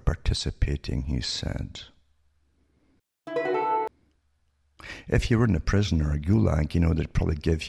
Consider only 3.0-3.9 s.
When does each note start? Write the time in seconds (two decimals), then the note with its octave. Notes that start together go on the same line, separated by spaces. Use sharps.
3.27 E4
3.36 B4
3.45 F#4
3.54 A4